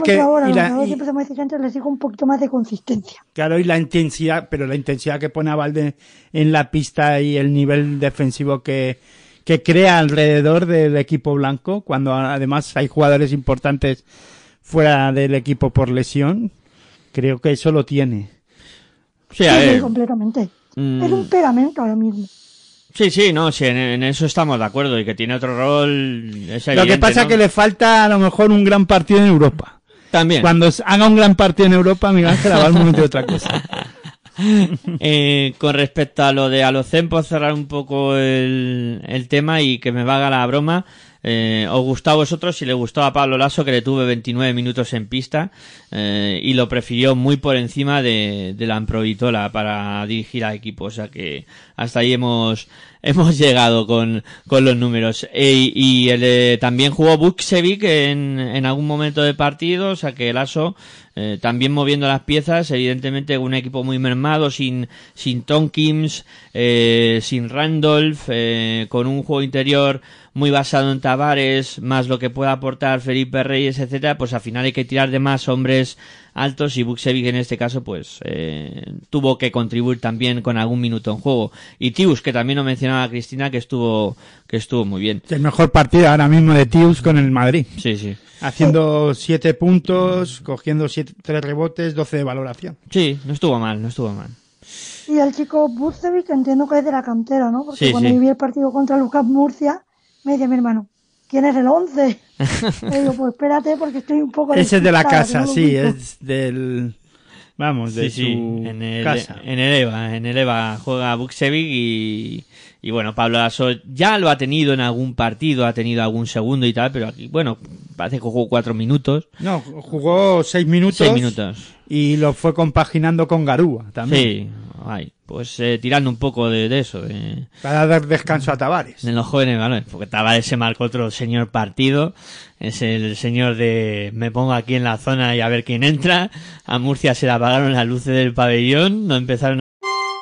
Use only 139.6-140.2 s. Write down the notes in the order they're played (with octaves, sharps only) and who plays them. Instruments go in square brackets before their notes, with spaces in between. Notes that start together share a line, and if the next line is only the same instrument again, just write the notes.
[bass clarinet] G4 [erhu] C6